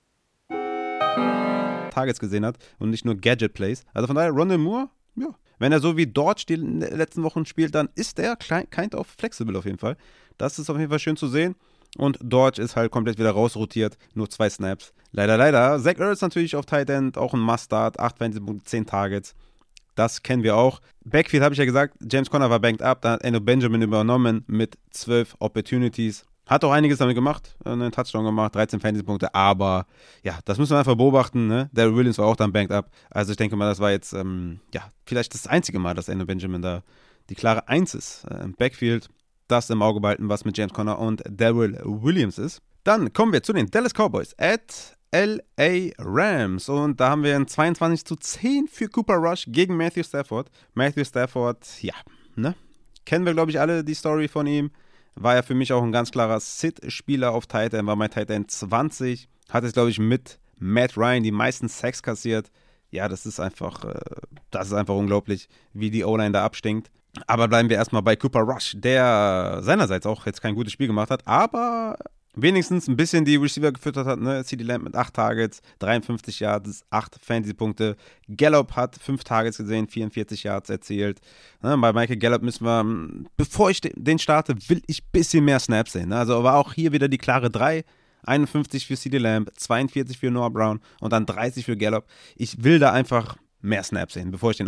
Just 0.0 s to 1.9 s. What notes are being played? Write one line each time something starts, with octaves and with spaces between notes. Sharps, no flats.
C4 E4 G#4 F#5
D#5 G5
D3 F3 G3 B3 D#5 G#5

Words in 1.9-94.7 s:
Targets gesehen hat und nicht nur Gadget-Plays. Also von daher, Rondell Moore, ja. Wenn er so wie Dodge die letzten Wochen spielt, dann ist er kind of flexible auf jeden Fall. Das ist auf jeden Fall schön zu sehen. Und Dodge ist halt komplett wieder rausrotiert. Nur zwei Snaps. Leider, leider. Zach Ertz natürlich auf Tight End, auch ein Must-Start. 8 Fantasy-Punkte, 10 Targets. Das kennen wir auch. Backfield habe ich ja gesagt, James Conner war banked up, da hat Eno Benjamin übernommen mit 12 Opportunities. Hat auch einiges damit gemacht, einen Touchdown gemacht, 13 Fantasy-Punkte, aber ja, das müssen wir einfach beobachten. Ne? Daryl Williams war auch dann banked up. Also ich denke mal, das war jetzt ähm, ja vielleicht das einzige Mal, dass Endo Benjamin da die klare Eins ist äh, im Backfield. Das im Auge behalten, was mit James Conner und Daryl Williams ist. Dann kommen wir zu den Dallas Cowboys at LA Rams. Und da haben wir ein 22 zu 10 für Cooper Rush gegen Matthew Stafford. Matthew Stafford, ja, ne? Kennen wir, glaube ich, alle die Story von ihm war ja für mich auch ein ganz klarer Sit-Spieler auf Titan, war mein Titan 20, hat jetzt, glaube ich, mit Matt Ryan die meisten Sacks kassiert. Ja, das ist einfach, äh, das ist einfach unglaublich, wie die O-Line da abstinkt. Aber bleiben wir erstmal bei Cooper Rush, der seinerseits auch jetzt kein gutes Spiel gemacht hat, aber wenigstens ein bisschen die Receiver gefüttert hat. Ne? CD Lamb mit 8 Targets, 53 Yards, 8 Fantasy-Punkte. Gallup hat 5 Targets gesehen, 44 Yards erzielt. Ne? Bei Michael Gallup müssen wir, bevor ich den starte, will ich ein bisschen mehr Snaps sehen. Ne? Also war auch hier wieder die klare 3. 51 für CD Lamb, 42 für Noah Brown und dann 30 für Gallup. Ich will da einfach mehr Snaps sehen, bevor ich den